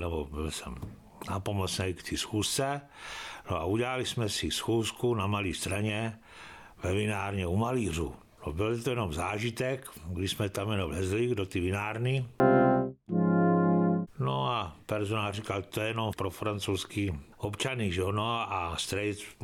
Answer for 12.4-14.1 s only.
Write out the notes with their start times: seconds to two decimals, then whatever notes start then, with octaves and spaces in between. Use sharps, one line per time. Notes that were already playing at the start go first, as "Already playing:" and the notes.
Already playing: C#2 C3 G3 C4 F4
13.10 G#2 F3 G#3 C#4 F4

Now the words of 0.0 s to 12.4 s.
nebo byl jsem nápomocný k té schůzce. No a udělali jsme si schůzku na malé straně ve vinárně u malířů. No byl to jenom zážitek, když jsme tam jenom lezli do ty vinárny,